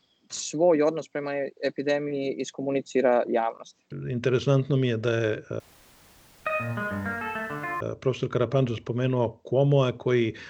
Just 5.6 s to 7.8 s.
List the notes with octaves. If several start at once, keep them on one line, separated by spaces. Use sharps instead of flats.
D#5
A#2
G#3
G2
A#3
A4
A3
D3
F4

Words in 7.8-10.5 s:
profesor Karapanđo spomenuo Cuomoa koji